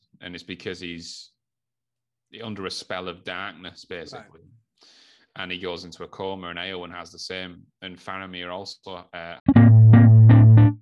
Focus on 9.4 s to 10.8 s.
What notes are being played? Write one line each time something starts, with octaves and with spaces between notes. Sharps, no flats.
C#4
A2 A#3 C4
A2 A#3 C4
A2 C4 D4
D4